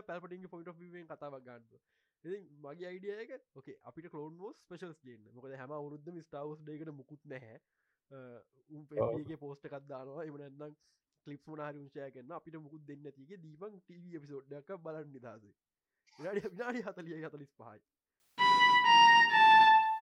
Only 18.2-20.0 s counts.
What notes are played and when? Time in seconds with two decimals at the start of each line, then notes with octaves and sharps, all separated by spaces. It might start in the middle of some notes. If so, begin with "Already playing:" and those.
18.40 B5
18.86 A#5
19.31 A5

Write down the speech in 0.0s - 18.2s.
පැල්පටින් පොයින්ට ෙන් කතාවක් ගන්න මගේ අයිඩියක ඕක අපිට කලෝන්ෝස් ස්පේෂල්ස් ගන්න මොකද හැම වරුද්ධ ස්ටාවස් ඩේකට මුකුත් නැහැ උන්ගේ පෝස්ට කත්දානවා එමනන්නම් කලිප් මනාහරි උංශය කන්න අපිට මුකුත් දෙන්න තිගේ දීපන් ටව පිසෝඩ්ඩක් බලන්න නිදසේ විනාඩි විනාඩි හතලිය හතලිස් පහයි.